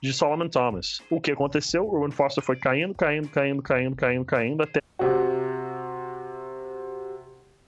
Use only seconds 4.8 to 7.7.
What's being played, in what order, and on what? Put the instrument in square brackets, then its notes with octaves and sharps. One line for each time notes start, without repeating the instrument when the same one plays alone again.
[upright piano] C3 F#4